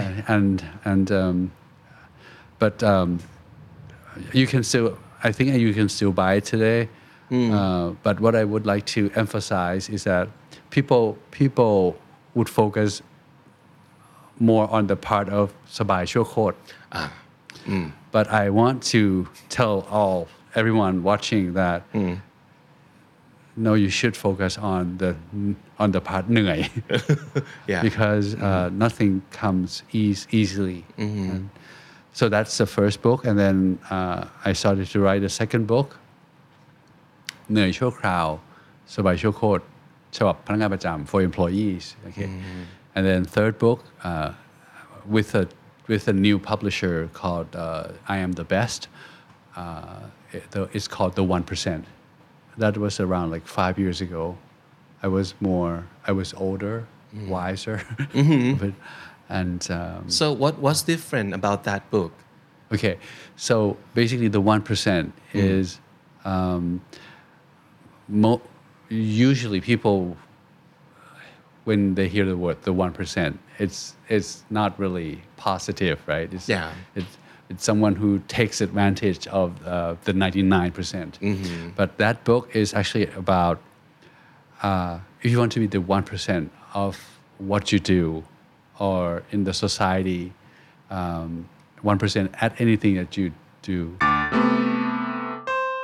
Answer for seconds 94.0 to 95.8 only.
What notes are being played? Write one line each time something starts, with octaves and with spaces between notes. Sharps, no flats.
D2 D6 A6 C#7
C3 A3 B3
C5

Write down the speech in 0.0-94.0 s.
Uh, and and um, but um, you can still I think you can still buy it today. Uh, but what I would like to emphasize is that people people would focus more on the part of สบายชั่วโคตร But I want to tell all everyone watching that no, you should focus on the on the part เหนื่อย Yeah. because uh, nothing comes ease, easily. And so that's the first book, and then uh, I started to write a second book. เหนื่อยชั่วคราวสบายชั่วโคตร ฉบับพนักงานประจำ for employees. Okay, and then third book uh, with a with a new publisher called uh, I Am the Best. Uh, it's called the One Percent. That was around like five years ago. I was more, I was older, wiser, but, and um, So what was different about that book? Okay, so basically the one percent is um, mo- usually people when they hear the word the one percent, it's it's not really positive, right? It's, Yeah. It's, it's someone who takes advantage of uh, the ninety nine percent. But that book is actually about uh, if you want to be the one percent of what you do, or in the society, one at anything that you do.